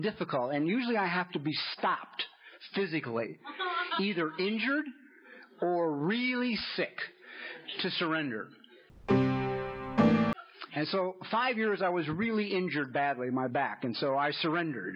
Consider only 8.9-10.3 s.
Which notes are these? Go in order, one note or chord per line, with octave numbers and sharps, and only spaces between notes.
C3 G3 C4
A2 E3 A#3 D4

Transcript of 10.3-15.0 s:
And so five years I was really injured badly, my back, and so I surrendered.